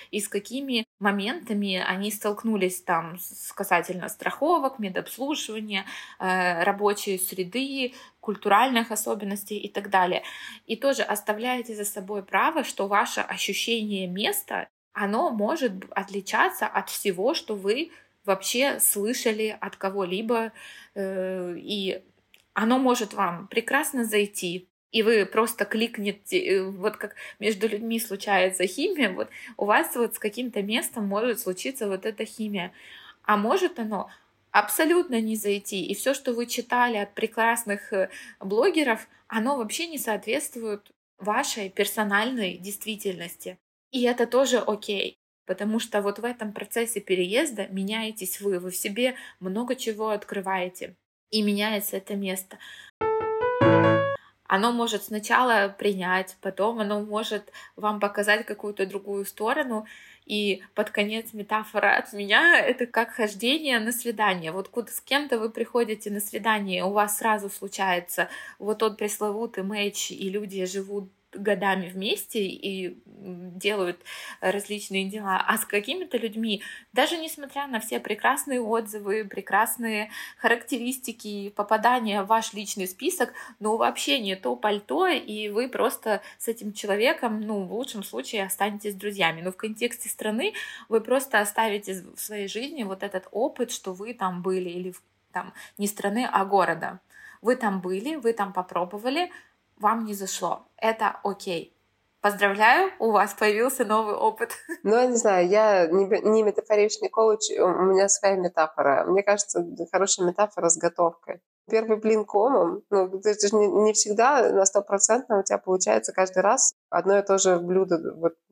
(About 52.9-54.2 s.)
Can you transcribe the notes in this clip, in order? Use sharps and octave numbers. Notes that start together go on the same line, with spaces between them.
A4
A4
B4
A2 E3 A3 C#5
B4
C#5